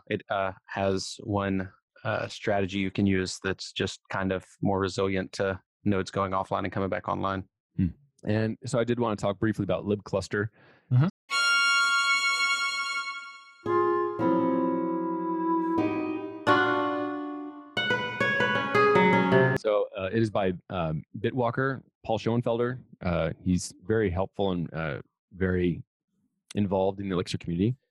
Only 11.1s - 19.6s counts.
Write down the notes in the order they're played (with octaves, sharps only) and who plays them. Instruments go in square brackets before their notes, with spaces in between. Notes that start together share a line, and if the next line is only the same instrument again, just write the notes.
[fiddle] C#6 F6
[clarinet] F4 [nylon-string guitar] G#4
[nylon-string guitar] F3 F#3 C4 [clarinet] E4
[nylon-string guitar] D#4 F#4 G4
[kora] D4 F4 F#4
F#5
B4
C#5
B4
C#4
G#4
F#3
C#4
C3